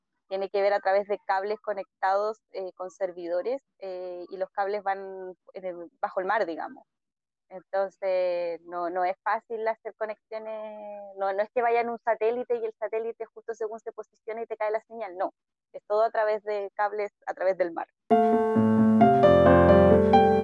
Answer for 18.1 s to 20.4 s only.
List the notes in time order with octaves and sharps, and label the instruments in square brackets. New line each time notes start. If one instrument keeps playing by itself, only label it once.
[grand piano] A3 F5
A3
A2
A2
C3 F5
F2 D5
F2 C5
G3 D5
A3
A3 G5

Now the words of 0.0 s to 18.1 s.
tiene que ver a través de cables conectados eh, con servidores y los cables van bajo el mar, digamos. Entonces, no, no es fácil hacer conexiones, no, no es que vaya en un satélite y el satélite justo según se posiciona y te cae la señal, no, es todo a través de cables, a través del mar.